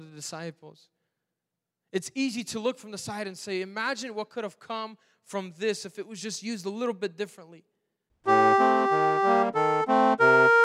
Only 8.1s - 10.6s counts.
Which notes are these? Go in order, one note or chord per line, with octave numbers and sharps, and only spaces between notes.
A2 G4
A3 C4
D#3
G3 A#3
D#3 A4
A3 C4
C3 A#4